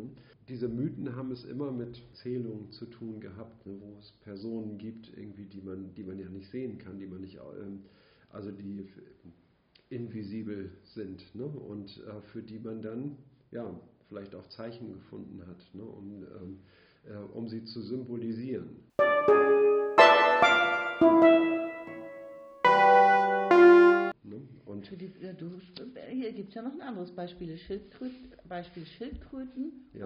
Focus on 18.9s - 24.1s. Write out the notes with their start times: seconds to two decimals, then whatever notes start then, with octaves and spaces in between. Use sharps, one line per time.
18.99 D5
19.28 G#4
19.98 B4 D5 E5 A5 C6 E6
20.42 F5 D6
21.01 E4
21.22 E5
21.87 C#5
22.64 G3 F#4 G4 B4
23.51 F4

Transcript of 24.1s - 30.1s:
Ne? Und Für die, ja, du, hier gibt es ja noch ein anderes Beispiel, Schildkröten, Beispiel Schildkröten Ja.